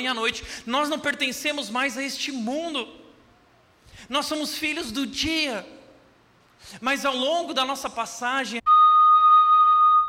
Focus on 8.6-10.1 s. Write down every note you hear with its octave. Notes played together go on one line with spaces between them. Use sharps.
D#6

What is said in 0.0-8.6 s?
e à noite, nós não pertencemos mais a este mundo, nós somos filhos do dia, mas ao longo da nossa passagem